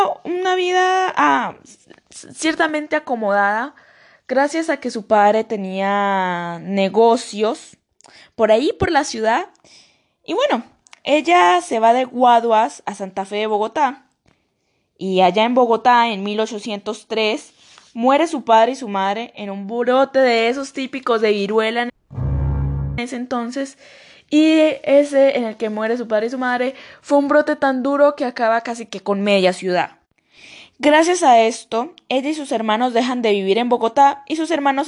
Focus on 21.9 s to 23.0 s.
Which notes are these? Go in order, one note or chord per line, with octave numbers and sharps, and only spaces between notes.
G1 C#2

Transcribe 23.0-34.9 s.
ese entonces. Y ese en el que muere su padre y su madre fue un brote tan duro que acaba casi que con media ciudad. Gracias a esto, ella y sus hermanos dejan de vivir en Bogotá y sus hermanos